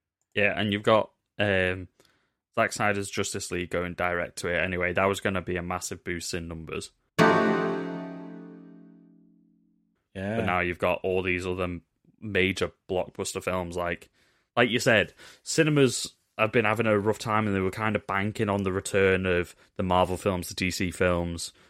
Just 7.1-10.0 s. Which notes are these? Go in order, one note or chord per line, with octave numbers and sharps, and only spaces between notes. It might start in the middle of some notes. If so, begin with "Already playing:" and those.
F3 A3 C#4 D#4 F#4 G4